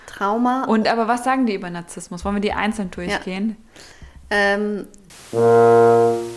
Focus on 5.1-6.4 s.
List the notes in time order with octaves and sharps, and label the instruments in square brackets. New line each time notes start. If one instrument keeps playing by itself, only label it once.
[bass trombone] A#2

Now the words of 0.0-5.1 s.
Trauma. Und aber was sagen die über Narzissmus? Wollen wir die einzeln durchgehen? Ja. Ähm,